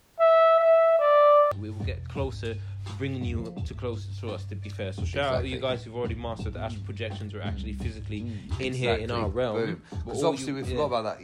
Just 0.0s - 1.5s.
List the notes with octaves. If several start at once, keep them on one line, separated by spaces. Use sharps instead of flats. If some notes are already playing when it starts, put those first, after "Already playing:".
E5
E5
D5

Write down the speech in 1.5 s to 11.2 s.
We will get closer to bringing you to closer to us. To be fair, so shout out to you guys who've already mastered the astral projections. Are actually mm. physically in here in our realm. Because obviously you- we yeah. forgot about that.